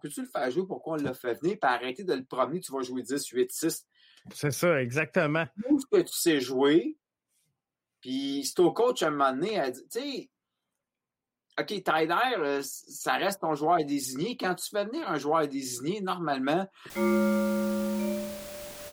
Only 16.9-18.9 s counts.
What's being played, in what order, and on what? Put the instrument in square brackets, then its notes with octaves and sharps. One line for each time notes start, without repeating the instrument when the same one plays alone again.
[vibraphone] G#3 F4 C#5 A#5 D6
D5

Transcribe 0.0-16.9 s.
peut-tu le faire jouer pourquoi on l'a fait venir, puis arrêter de le promener, tu vas jouer 10, 8, 6. C'est ça, exactement. Tout ce que tu sais jouer, puis c'est au coach à un moment donné à dire, tu sais, OK, Tyler, euh, ça reste ton joueur désigné. Quand tu fais venir un joueur désigné, normalement,